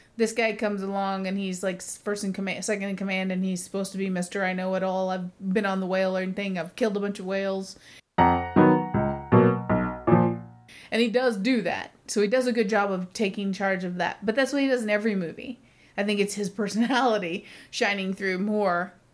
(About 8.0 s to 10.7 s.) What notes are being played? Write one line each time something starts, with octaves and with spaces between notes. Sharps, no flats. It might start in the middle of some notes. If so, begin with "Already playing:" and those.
F2 F#5 A#5
D#3 F#3 B3
C#2
B2 F#3 A#3
B1
A#2 F3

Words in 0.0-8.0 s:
This guy comes along and he's like first in command, second in command, and he's supposed to be Mister I Know It All. I've been on the whaling thing. I've killed a bunch of whales,